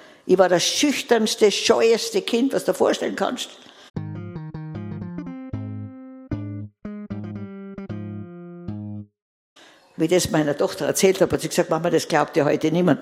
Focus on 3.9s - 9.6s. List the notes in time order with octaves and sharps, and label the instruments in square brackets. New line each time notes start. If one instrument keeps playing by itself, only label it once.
[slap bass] G#2 D#3
F3
D#3
D#3
G#2 F3
D#3
F3
D4
C4
G#2 C4
G#2 D4
G#3
G#2 G3
F3
G3
G3
G#2 F3
G#2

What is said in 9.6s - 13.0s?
Wie das meiner Tochter erzählt habe, hat sie gesagt, Mama, das glaubt ja heute niemand